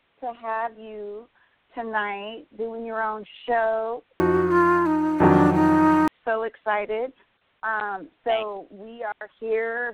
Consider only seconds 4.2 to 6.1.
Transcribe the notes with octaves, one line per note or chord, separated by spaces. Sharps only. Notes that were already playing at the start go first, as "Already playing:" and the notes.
Already playing: F2 F3 D#4 F#4
F4
D#4
F2 D#3 F#3 D4
D#4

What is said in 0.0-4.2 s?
to have you tonight doing your own show.